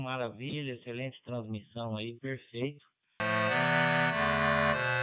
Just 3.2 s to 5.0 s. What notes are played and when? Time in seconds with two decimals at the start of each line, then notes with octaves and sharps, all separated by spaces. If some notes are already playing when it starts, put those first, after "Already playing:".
Already playing: A2 F3 A3 C5
3.47 C3 E3 B3 D5
4.09 E2 D3 A3 D5
4.40 D5
4.72 B2 C5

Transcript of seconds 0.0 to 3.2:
Maravilha, excelente transmissão aí, perfeito.